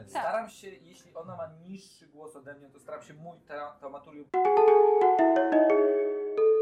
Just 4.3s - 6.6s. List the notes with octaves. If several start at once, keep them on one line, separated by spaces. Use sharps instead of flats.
F#4 F#5
G#4 G#5
A4 A5
G#4 G#5
F#4 F#5
E4 E5
C#5
D#4 D#5
G#4
A4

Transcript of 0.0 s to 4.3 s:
Tak. Staram się, jeśli ona ma niższy głos ode mnie, to staram się mój tra- traumatorium